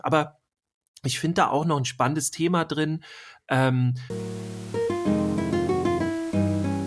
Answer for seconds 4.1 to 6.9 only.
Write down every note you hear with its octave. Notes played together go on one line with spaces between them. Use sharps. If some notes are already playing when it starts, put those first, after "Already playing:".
Already playing: A2 F#3 A#4
A#4
F4
F2 C3 D#3 G#3 D#4
E4
F4
F#4
F4
E4
G2 E3 G3 D#4
C#4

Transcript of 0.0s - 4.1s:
Aber ich finde da auch noch ein spannendes Thema drin, ähm,